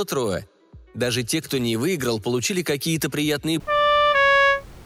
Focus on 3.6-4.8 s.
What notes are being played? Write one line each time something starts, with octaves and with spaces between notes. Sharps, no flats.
D5
C#5